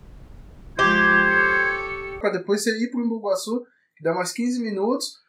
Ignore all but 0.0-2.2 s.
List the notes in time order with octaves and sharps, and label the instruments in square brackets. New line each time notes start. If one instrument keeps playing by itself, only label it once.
[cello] F3 G#3 [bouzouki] G4 [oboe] C5 [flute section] G#6
[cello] A4 C#5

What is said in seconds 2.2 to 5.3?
para depois você ir pro Embu-Guaçu, que dá mais 15 minutos,